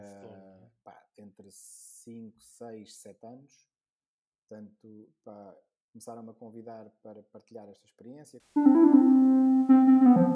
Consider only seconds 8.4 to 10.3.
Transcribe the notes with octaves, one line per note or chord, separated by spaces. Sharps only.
D4
C4
E4
D4
C4
C4
C4
C4
B3
F3